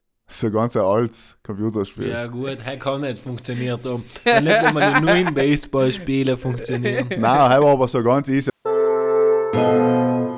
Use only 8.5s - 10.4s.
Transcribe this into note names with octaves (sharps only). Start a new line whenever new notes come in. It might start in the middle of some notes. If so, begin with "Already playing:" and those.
C3 A4
B2 F3 D#5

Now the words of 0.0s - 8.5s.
so ganz ein altes Computerspiel. Ja gut, er kann nicht funktioniert um. Wenn nicht einmal die neuen Baseballspiele funktionieren. Nein, er war aber so ganz easy.